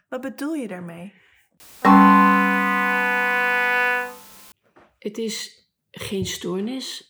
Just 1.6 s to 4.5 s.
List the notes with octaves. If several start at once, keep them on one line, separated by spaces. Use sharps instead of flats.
G3 B3 C#4 A5 C6 E6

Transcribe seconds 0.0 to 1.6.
Wat bedoel je daarmee?